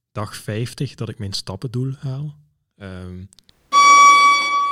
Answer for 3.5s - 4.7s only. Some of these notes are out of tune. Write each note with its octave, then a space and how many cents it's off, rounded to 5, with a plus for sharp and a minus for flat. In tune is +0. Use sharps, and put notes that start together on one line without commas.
C#6 +45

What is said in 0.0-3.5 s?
dag 50 dat ik mijn stappendoel haal. Ehm,